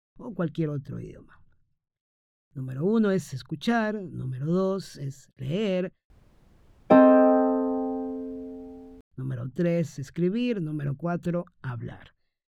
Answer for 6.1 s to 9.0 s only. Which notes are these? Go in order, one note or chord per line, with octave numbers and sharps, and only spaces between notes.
C4 A4 D#5 G5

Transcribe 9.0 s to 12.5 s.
número tres escribir, número cuatro hablar.